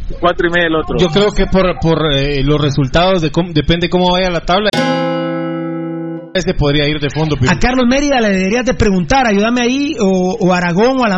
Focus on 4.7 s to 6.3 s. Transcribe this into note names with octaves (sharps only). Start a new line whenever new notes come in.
E3 C4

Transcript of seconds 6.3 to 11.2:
ese podría ir de fondo. A Carlos Mérida le deberías de preguntar, ayúdame ahí, o, o Aragón o a la